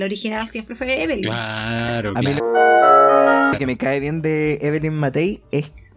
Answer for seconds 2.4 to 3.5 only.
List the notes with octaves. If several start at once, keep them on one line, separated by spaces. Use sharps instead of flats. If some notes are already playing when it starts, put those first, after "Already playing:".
Already playing: A#2
G#3 F#5
C#3 E5
C#4 D#5
A#4